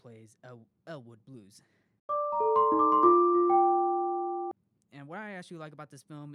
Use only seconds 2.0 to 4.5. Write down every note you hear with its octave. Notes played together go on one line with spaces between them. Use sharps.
D5 D6
A#5
A4
C6
D#4
D6
C6
F4 D6
F4
G5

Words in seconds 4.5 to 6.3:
And what I actually like about this film